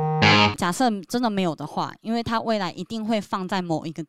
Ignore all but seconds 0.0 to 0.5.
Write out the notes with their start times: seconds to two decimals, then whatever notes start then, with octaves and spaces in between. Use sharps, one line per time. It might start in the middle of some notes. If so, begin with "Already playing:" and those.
Already playing: D#3
0.22 G#2
0.34 D#4